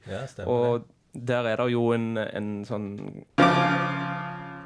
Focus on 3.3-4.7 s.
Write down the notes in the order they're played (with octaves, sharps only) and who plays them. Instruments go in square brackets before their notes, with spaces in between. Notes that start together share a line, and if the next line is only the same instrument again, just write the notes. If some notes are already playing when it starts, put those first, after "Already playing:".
[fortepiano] C#3 F3 F4 D6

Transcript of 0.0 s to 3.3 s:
Ja, Og der er det jo en, en sånn